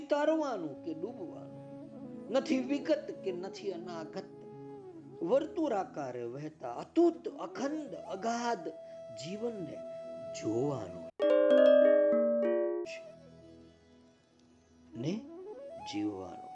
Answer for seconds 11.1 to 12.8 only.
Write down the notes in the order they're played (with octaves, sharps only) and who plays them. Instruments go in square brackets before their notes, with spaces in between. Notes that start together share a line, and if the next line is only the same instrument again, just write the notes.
[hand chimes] D#4 G#4 D5
C5
C4 D5
D#5
D5
D#4 G#4
A#3
F4 G#4